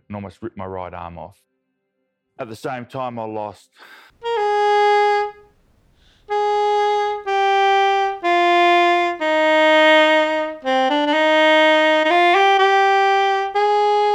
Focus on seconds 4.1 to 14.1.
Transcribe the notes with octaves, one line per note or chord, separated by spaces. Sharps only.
A#4
G#4
G#4
G4
F4
D#4
C4
D4
D4
D#4
D#4
F4
G4
G4
G#4